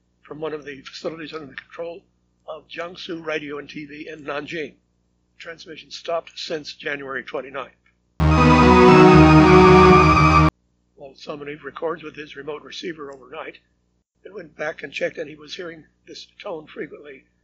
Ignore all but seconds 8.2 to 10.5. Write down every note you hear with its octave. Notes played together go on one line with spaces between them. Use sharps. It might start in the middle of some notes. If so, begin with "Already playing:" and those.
Already playing: D#2
D#6
B3
D#6
F#3
D#6
D#3 E6
D#6
D#2
D#6
F#3
D6
D#6
D6
D#2 D#6
D6
D#6
D#2 D6
D#6
D6
D#6
D#2 D6
D#6
D6